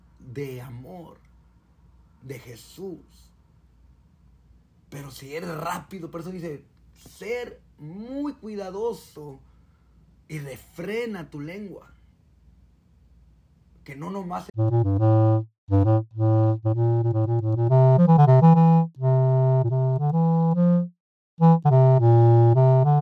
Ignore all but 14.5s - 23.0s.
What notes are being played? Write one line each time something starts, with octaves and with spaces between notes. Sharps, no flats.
A2
A#2
G2
A2
G2
A2
A2
A2
A#2
A#2
A2
A#2
A2
A#2
C3
F3
E3
D3
C3
E3
E3
C3
A#2
C3
D3
E3
F3
E3
D3
C3
A#2
C3
D3